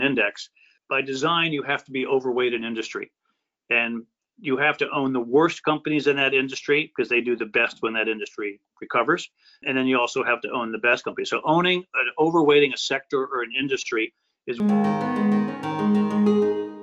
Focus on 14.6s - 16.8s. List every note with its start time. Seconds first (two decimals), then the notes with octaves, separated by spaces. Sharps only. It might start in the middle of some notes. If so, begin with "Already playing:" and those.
Already playing: G#3
14.69 D#2
14.84 D#3
15.01 B3
15.16 G#3
15.32 D#3
15.48 C#4
15.63 D#3
15.79 G#3
15.95 D#3
16.10 G#3
16.26 G#4
16.42 D#4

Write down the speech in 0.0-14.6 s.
index, by design, you have to be overweight in industry. And you have to own the worst companies in that industry because they do the best when that industry recovers. And then you also have to own the best companies. So owning an overweighting a sector or an industry is